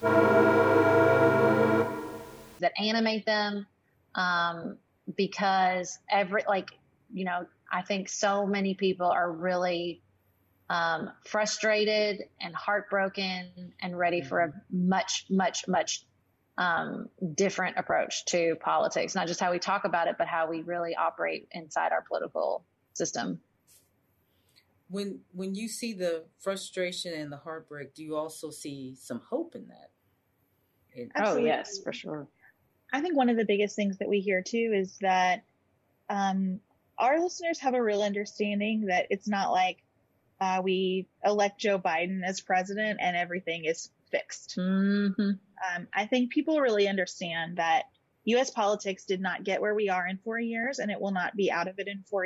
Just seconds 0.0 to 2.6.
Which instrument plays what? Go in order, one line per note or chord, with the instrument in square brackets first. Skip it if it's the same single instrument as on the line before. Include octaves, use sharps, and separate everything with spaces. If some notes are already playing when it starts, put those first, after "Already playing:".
[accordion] G#2 C3 A3 E4 A#4